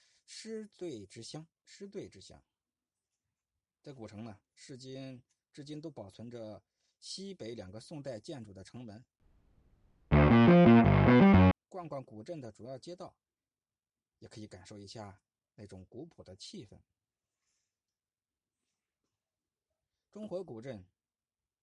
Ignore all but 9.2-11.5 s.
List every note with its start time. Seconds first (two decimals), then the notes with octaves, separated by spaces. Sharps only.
10.12 D2
10.30 A#2
10.48 F3
10.66 A#2
10.84 G1
11.07 B2
11.21 G3
11.34 F#2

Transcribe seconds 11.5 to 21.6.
逛逛古镇的主要街道，也可以感受一下那种古朴的气氛。中和古镇